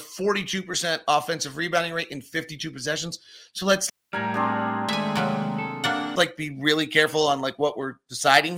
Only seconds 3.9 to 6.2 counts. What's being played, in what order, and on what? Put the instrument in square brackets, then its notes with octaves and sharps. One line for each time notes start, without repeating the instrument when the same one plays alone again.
[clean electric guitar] A2 G3 [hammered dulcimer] A#4 G#5 A#5
[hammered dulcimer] C4 D4 G#4
[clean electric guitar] D#2 G#3 A3 [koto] E5 G#5
[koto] C3 F#3 A#3
[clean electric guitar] A4
[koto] A#3 D4 F#5